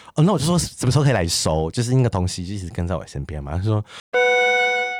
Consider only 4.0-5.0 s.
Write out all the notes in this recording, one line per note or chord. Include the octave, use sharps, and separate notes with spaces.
B4 F#5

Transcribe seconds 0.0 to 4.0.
：“哦，那我就说什么时候可以来收？就是那个东西就一直跟在我身边嘛。”他说